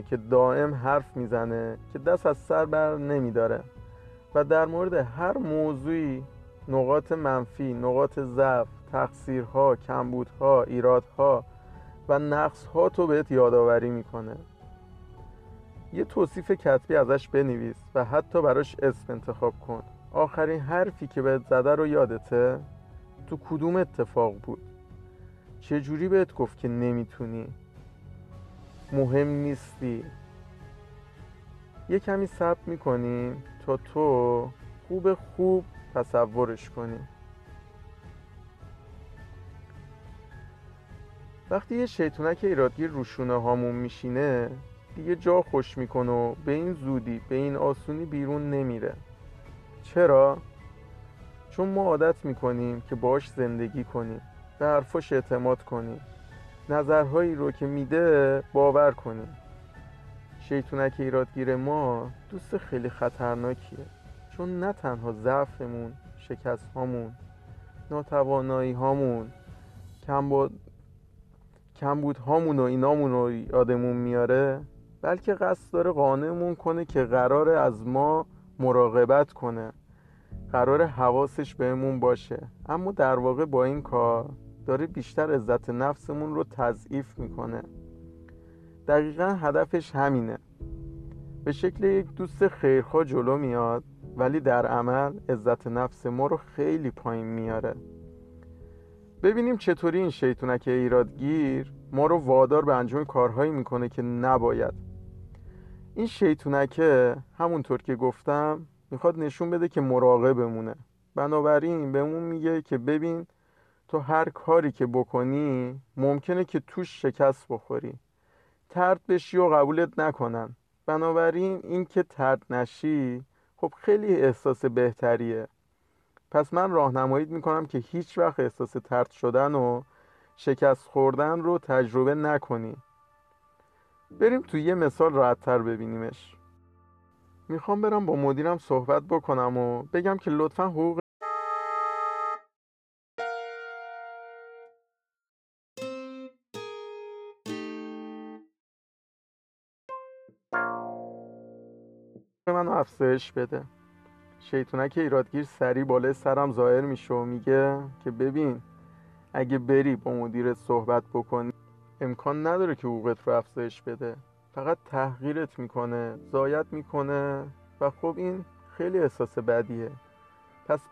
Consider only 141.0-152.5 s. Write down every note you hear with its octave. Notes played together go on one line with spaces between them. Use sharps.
G#4 A4 D#5
A#4 F5 F#5
C4 C5
G#4 A#4
A3 D#4 G4
C5
A#1 A#3 F4 C#5